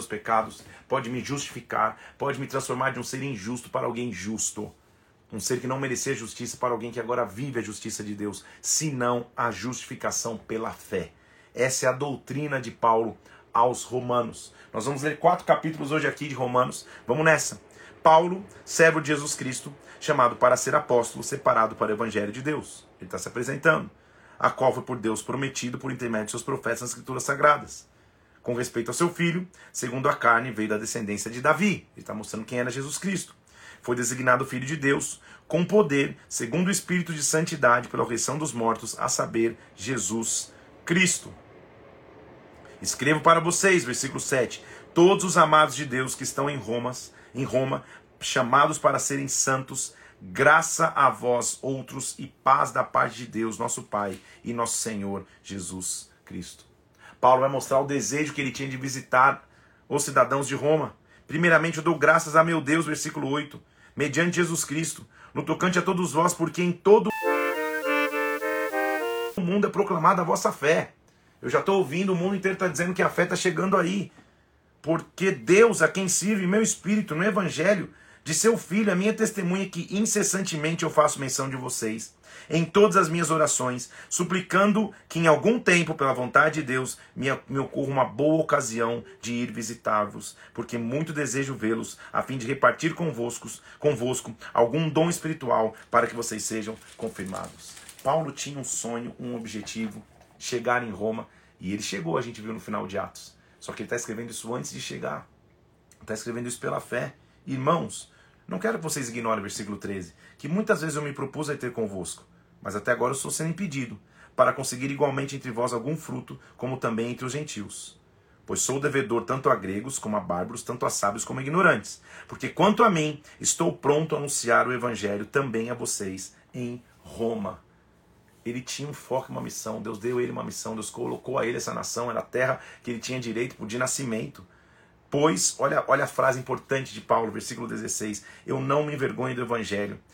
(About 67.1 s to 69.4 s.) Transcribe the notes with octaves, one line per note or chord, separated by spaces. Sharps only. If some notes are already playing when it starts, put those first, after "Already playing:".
Already playing: A5
D4 F4 A4 C5
D#4 A#4 A#5
D#6
G6
D4 A4 C5 F6
D4 A4 C5 A5
D#4 A4 C5
D#4 G4 C5
F4 A#4